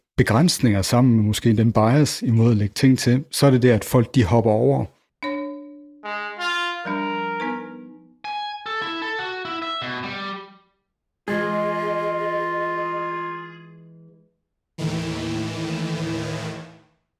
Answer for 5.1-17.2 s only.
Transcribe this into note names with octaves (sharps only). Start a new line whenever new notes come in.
D4 C#5
G#3
F4
F3 G3 D4 A#4
B3 D#4 B4
G#5
A4
E4
A4
F#4
E4
E5
B2
G3
E3 G#3 F4 G#4 D#5
D#2 A2 D#3 E3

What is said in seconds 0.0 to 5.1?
begrænsninger sammen med måske den bias imod at lægge ting til, så er det det, at folk de hopper over,